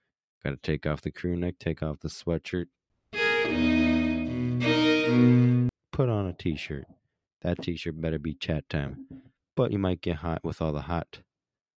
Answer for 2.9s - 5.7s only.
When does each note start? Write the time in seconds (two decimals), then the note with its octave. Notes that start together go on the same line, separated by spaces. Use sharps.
3.14 G#4 A#4
3.49 E2 D#4
4.26 B2
4.61 D#4 A#4
5.08 B2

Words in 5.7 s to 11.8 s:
put on a t shirt. That t shirt better be chat time. But you might get hot with all the hot